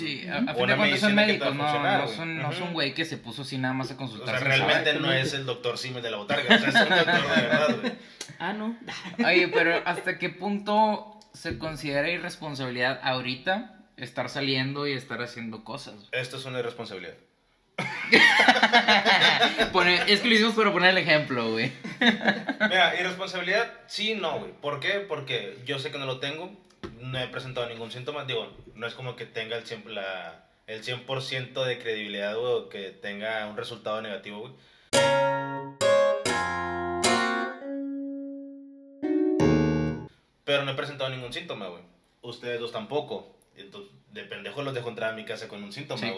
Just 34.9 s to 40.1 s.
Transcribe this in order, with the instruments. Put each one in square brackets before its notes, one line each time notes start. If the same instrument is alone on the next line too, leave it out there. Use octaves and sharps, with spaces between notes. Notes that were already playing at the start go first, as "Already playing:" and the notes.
[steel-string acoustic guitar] C#3 C#4 A#4 A#5
G#3 C5 C#5
F2 F4 A#4 G#5
A#3 C4 F4 F#4 F5 F#5
[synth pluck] C#4
D4 D#4 F#4
[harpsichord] D#2 [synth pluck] B2 G#4 A4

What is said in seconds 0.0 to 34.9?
Sí, a, a fin de cuentas son médicos, no, no güey. son, no son güey que se puso así nada más a O consultar. sea, realmente no es el doctor Simes de la botarga, o sea, es un doctor de verdad, güey. Ah, no. Oye, pero ¿hasta qué punto se considera irresponsabilidad ahorita estar saliendo y estar haciendo cosas? Esto es una irresponsabilidad. Pone- es que lo hicimos para poner el ejemplo, güey. Mira, irresponsabilidad, sí, no, güey. ¿Por qué? Porque yo sé que no lo tengo, no he presentado ningún síntoma. Digo, no es como que tenga el 100%, la, el 100 de credibilidad, güey, o que tenga un resultado negativo, güey.